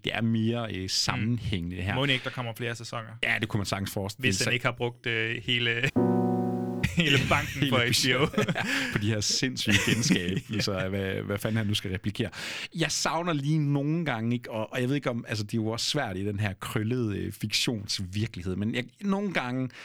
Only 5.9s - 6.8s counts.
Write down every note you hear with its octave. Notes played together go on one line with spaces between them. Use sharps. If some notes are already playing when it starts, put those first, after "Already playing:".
A#2 F#3 B3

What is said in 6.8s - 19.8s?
hele banken hele på HBO. på de her sindssyge genskab, så hvad, hvad fanden han nu skal replikere. Jeg savner lige nogle gange, ikke? Og, og jeg ved ikke om, altså det er jo også svært i den her krøllede uh, fiktionsvirkelighed, men jeg, nogle gange,